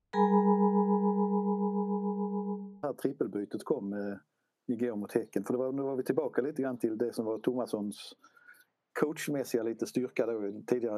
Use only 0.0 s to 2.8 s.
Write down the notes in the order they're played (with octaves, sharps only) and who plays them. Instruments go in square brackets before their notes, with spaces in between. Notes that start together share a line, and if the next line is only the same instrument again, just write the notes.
[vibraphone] G3 G#4 A#4 G#5 A#5 B5